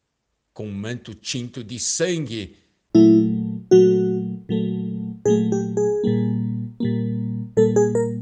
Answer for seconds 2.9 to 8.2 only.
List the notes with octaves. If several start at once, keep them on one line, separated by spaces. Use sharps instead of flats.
A#2 F#3 A3 E4
A#2 F#3 A3 F#4
A#2 F#3 A3
A#2 F#3 A3 G#4
G4
G#4
A#2 G3 A#3
A#2 G3 A#3
A#2 G3 A#3 A4
G#4
A#4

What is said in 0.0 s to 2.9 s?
com um manto tinto de sangue